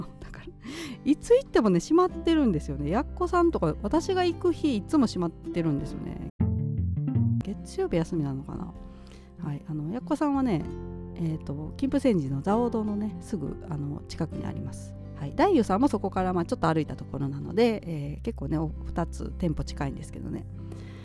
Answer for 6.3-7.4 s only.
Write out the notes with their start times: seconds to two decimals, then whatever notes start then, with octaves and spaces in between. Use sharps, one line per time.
6.40 F2 A2 A3
6.59 D3
6.78 F2
6.97 D3
7.08 C4
7.15 G2 A#2 A#3